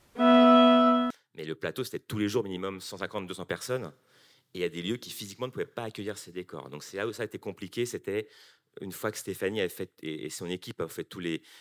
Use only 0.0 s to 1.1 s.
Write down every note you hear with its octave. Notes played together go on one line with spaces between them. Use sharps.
B3 E5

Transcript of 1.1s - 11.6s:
mais le plateau, c'était tous les jours minimum 150-200 personnes. Et il y a des lieux qui physiquement ne pouvaient pas accueillir ces décors. Donc c'est là où ça a été compliqué, c'était une fois que Stéphanie a fait, et son équipe a fait tous les,